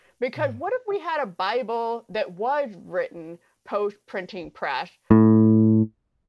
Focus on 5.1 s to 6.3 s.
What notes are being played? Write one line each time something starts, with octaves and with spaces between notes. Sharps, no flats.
A2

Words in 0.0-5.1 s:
Because mm-hmm. what if we had a Bible that was written post printing press